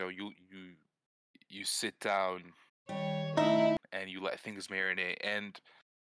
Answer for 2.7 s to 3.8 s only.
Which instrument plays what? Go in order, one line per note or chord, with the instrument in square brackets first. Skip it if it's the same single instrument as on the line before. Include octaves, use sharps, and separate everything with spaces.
[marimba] D#3 [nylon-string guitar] G3 [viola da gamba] C#5
[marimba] A3 [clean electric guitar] D#4 [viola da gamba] E4 [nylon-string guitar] E5